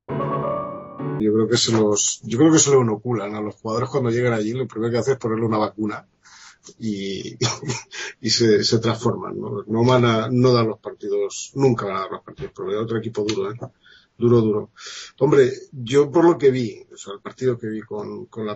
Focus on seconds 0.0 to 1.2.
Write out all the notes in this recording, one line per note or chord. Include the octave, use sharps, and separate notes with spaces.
D2 C#3 F#3 A3 B4 B5
C#5 C#6
C#5 C#6
D5 D6
D3 F#3 C#4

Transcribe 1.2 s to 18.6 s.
Yo creo que se los, yo creo que se lo inoculan a los jugadores cuando llegan allí. Lo primero que hacen es ponerle una vacuna y, y se, se transforman. ¿no? no van a, no dan los partidos, nunca van a dar los partidos, pero de otro equipo duro, ¿eh? Duro, duro. Hombre, yo por lo que vi, o sea, el partido que vi con, con la